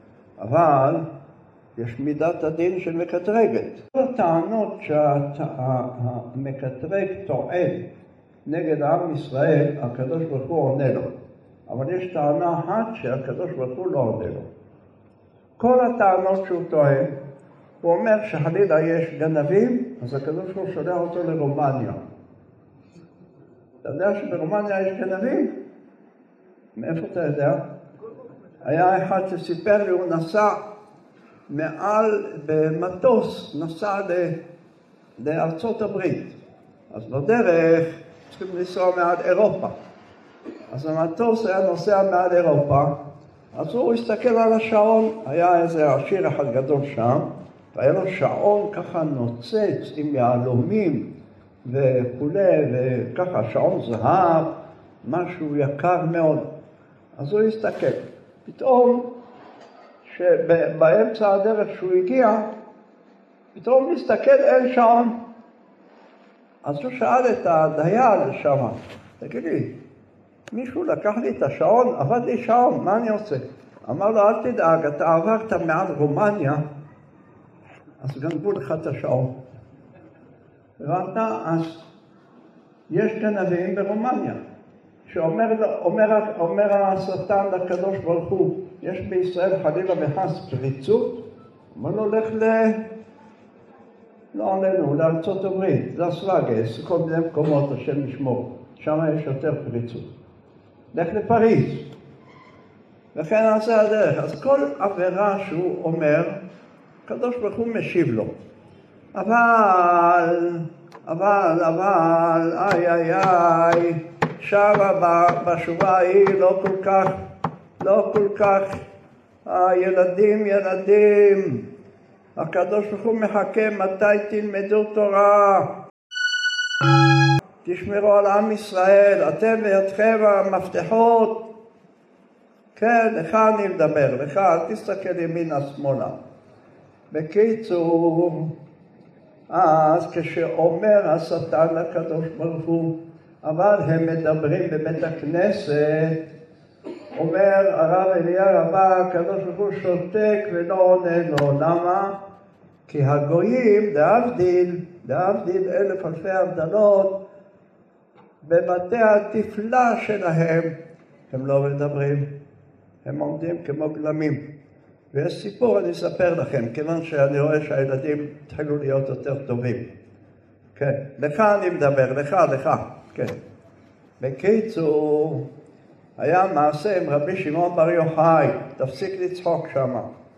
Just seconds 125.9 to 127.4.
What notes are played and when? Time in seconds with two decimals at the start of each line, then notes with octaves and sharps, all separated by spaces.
126.10 F#6
126.81 C#3 E4 G#5